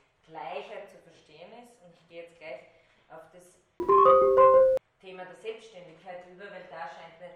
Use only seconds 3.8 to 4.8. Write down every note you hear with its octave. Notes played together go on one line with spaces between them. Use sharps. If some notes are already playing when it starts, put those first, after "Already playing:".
Already playing: F4
G4 C6
C#6
C5 D#6
G4
C5 C6
C5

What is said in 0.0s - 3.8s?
Gleichheit zu verstehen ist. Und ich gehe jetzt gleich auf das